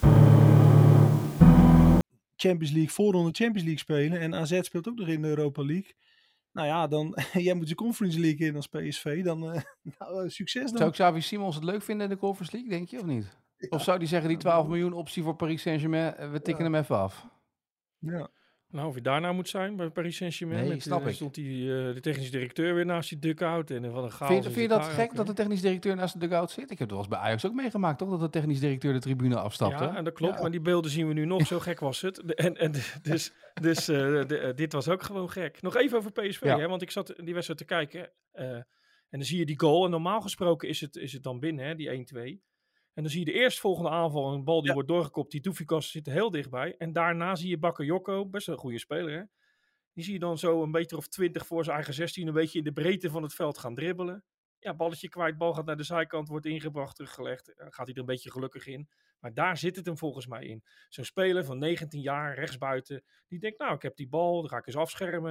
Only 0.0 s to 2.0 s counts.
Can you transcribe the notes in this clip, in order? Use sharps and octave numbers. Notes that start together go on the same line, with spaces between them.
A2 D3 D#3
E1 E3 F#3 B3